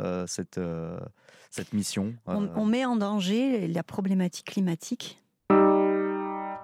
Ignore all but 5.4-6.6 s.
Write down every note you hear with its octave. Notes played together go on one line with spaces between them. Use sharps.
G3 D#4 D6 E6